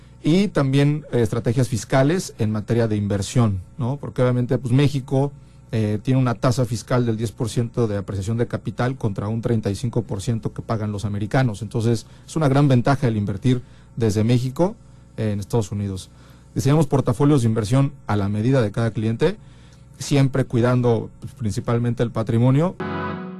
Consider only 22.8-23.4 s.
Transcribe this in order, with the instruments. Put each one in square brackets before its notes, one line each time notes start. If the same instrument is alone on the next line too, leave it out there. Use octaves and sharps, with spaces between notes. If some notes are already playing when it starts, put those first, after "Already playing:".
Already playing: [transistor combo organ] F#2 C#3 E3 G#3 B3 [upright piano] F#3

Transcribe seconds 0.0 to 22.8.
y también eh, estrategias fiscales en materia de inversión, ¿no? Porque obviamente pues México eh, tiene una tasa fiscal del 10% de apreciación de capital contra un 35% que pagan los americanos. Entonces, es una gran ventaja el invertir desde México en Estados Unidos. Diseñamos portafolios de inversión a la medida de cada cliente, siempre cuidando pues, principalmente el patrimonio.